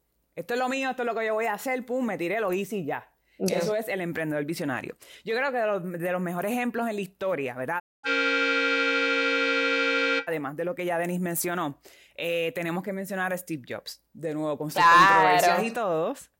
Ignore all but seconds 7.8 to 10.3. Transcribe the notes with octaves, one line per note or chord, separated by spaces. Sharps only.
C#4 A#4 C5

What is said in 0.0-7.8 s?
esto es lo mío, esto es lo que yo voy a hacer, pum, me tiré, lo hice y ya. Eso es el emprendedor visionario. Yo creo que de los, mejores ejemplos en la historia, ¿verdad?